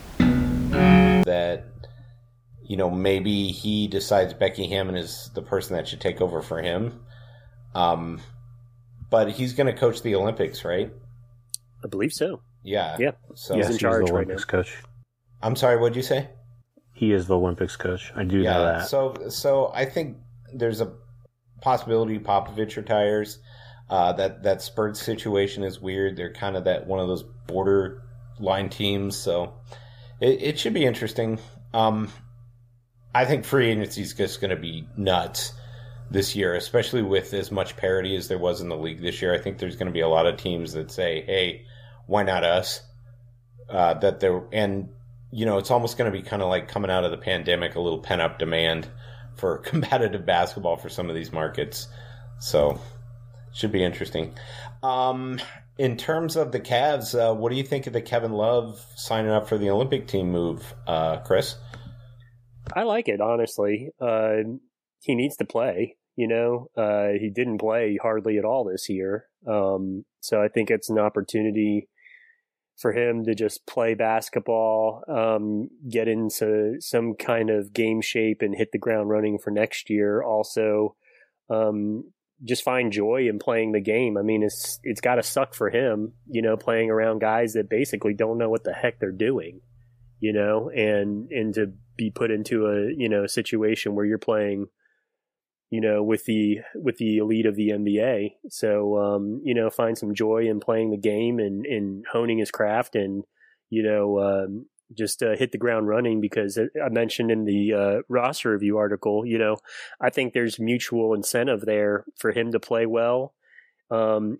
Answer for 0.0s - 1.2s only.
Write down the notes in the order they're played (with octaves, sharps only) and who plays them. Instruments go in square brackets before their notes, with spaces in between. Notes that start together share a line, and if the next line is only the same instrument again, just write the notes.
[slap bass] F1 D2 B3
[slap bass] D2 [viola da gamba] C#3 F#3